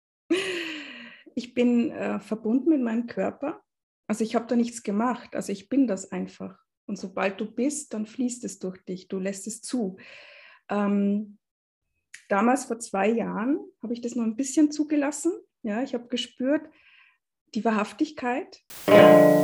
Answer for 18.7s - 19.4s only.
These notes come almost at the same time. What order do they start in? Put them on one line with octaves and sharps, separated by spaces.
G2 G#3 F3 D3